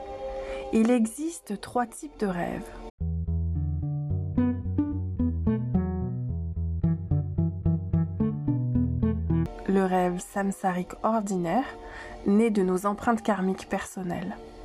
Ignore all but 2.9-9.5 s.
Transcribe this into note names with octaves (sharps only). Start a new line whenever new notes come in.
E2
E2
D3
D3
F#2
F#2 B3
F#2
D4
F#2
E2 B3
B2 A3
E2 F#3
B2
E2
E2
F#2 E3
F#2 D3
F#2 E3
F#2 E3
F#2 E3
D3 A3
B2 D4
E2 B3
E2 A3
B2 E3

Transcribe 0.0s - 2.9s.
Il existe trois types de rêves.